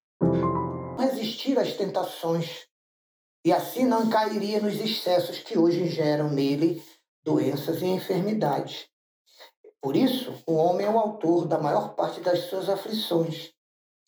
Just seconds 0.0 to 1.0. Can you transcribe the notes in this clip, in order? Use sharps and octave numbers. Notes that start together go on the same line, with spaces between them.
F2 C3 E3 G3
C6
B5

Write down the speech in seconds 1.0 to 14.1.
resistir às tentações e assim não cairia nos excessos que hoje geram nele doenças e enfermidades. Por isso, o homem é o autor da maior parte das suas aflições.